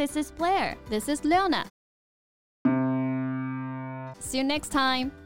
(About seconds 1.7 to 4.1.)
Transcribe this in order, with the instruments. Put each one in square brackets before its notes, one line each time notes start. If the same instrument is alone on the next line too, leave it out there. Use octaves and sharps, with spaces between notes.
[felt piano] C3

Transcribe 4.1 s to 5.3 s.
See you next time.